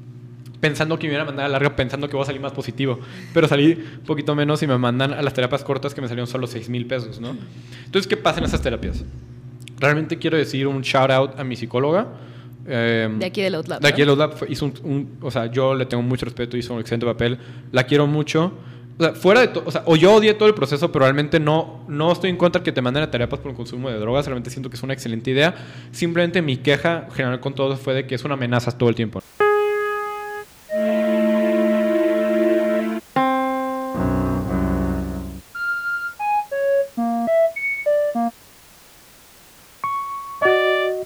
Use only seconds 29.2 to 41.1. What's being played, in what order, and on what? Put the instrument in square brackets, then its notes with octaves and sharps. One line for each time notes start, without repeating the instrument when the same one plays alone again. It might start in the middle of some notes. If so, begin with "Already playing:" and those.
[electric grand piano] G#4
[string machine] A3 E4 F4 [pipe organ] D#5
[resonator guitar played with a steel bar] C4
[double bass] B1 F#2
C2 F#2
[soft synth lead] F6
G#5
C#5
A#3
E5
C#7
D5
A#3
[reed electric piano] C#6
[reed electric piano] F#4 D#5 [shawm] D5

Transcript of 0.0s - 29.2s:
Pensando que me iban a mandar a larga, pensando que voy a salir más positivo. Pero salí un poquito menos y me mandan a las terapias cortas que me salieron solo 6 mil pesos, ¿no? Entonces, ¿qué pasa en esas terapias? Realmente quiero decir un shout out a mi psicóloga. eh, De aquí del Outlab, De aquí del Outlab. Hizo un, un- o sea, yo le tengo mucho respeto, hizo un excelente papel. La quiero mucho. O sea, fuera de todo, o sea, o yo odié todo el proceso, pero realmente no, no estoy en contra de que te manden a terapias por el consumo de drogas. Realmente siento que es una excelente idea. Simplemente mi queja general con todo fue de que es una amenaza todo el tiempo,